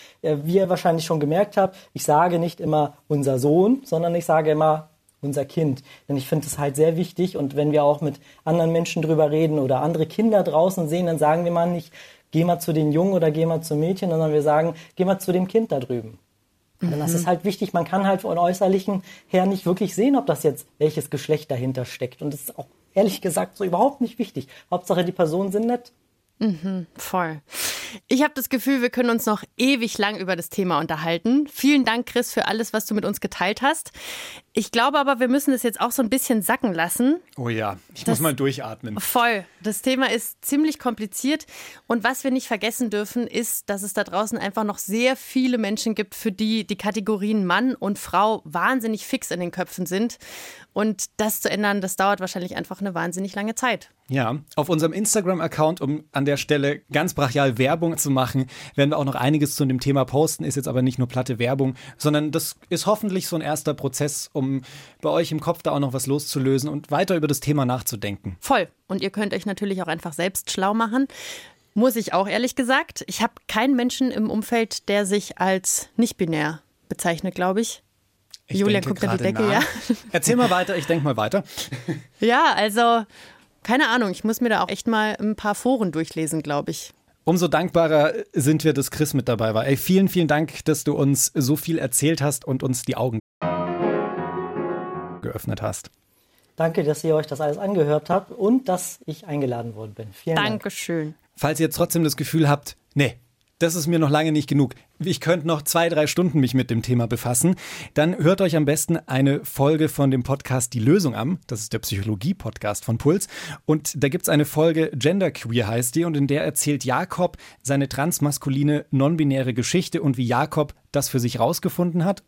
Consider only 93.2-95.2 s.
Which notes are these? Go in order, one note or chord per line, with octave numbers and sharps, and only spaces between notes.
F2 D#5
F4
F3 G#3 C#4
F#4
F2 F#4
F#4
G#4
F3 G#3 C#4
F#4
F2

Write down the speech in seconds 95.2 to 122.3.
geöffnet hast. Danke, dass ihr euch das alles angehört habt und dass ich eingeladen worden bin. Vielen Dankeschön. Dank. Falls ihr trotzdem das Gefühl habt, nee, das ist mir noch lange nicht genug. Ich könnte noch zwei, drei Stunden mich mit dem Thema befassen. Dann hört euch am besten eine Folge von dem Podcast Die Lösung an. Das ist der Psychologie-Podcast von Puls. Und da gibt es eine Folge Genderqueer heißt die und in der erzählt Jakob seine transmaskuline, non-binäre Geschichte und wie Jakob das für sich rausgefunden hat.